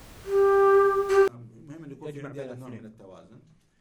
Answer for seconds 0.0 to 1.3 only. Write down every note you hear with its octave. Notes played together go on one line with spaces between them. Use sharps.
G4
G4